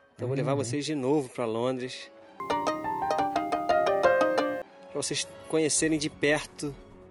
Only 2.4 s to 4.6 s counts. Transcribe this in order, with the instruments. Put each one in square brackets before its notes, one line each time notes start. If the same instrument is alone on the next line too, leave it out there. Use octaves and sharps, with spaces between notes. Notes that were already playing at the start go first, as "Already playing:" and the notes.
Already playing: [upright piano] C6
[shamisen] D4 D5 [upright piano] A#5
[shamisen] D#4 D#5
[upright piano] A5
G5
[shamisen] D#5
[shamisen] D4 D5 [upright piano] G5
[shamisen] D#4 D#5 [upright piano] F5
[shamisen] D#4 D#5 [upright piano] F5
[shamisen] F4 F5 [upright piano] D#5
[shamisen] G4 G5 [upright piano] D5
[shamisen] F4 F5 [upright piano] C5
[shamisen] D#4 D#5
D4 D5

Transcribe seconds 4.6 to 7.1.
Pra vocês conhecerem de perto